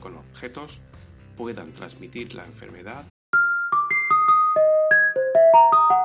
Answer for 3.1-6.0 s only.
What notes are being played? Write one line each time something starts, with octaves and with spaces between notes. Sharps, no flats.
F6
D6
C7
D#6
D#6
D#5
G#6
C5
E5
A#5
D#6
F#5